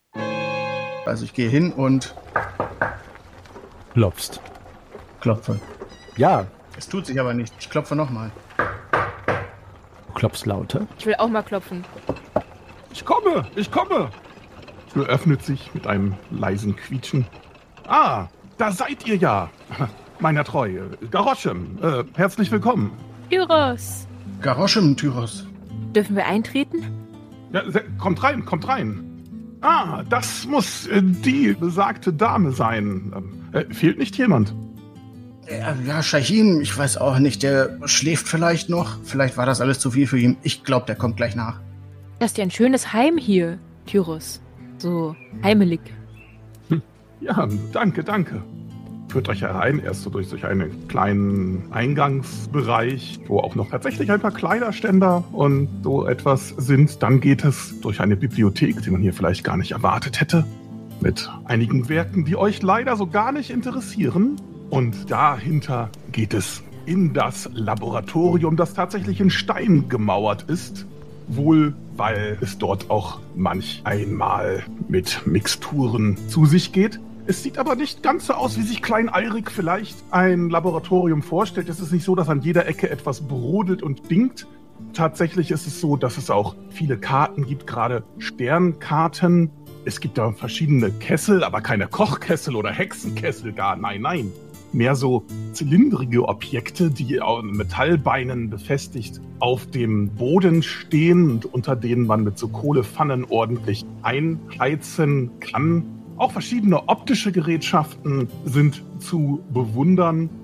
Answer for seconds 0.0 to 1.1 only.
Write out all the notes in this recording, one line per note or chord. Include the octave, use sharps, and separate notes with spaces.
A2 D#3 C5 C#5 G#5